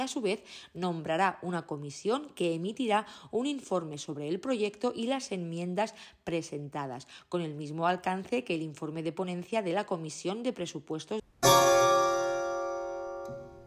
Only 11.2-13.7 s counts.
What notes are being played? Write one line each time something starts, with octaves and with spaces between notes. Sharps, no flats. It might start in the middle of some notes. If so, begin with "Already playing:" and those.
F4 G4 C#5 A#5 C#6 D6